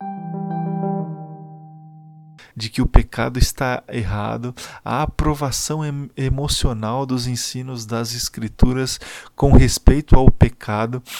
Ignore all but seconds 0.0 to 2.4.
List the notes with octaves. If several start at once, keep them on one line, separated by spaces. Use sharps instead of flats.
G3 G5
E3
G3
E3 G5
G3
G3
D#3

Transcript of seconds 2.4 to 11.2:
de que o pecado está errado, a aprovação em emocional dos ensinos das Escrituras com respeito ao pecado,